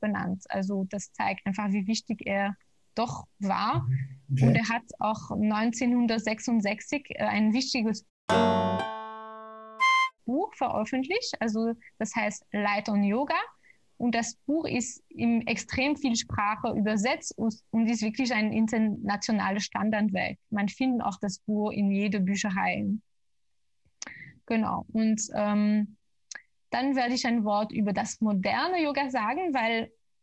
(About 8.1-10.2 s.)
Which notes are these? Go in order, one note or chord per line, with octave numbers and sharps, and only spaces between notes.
G2 F#3 A3 A#3
G5
C6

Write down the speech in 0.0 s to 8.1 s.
benannt. Also das zeigt einfach, wie wichtig er doch war. Okay. Und er hat auch 1966 äh, ein wichtiges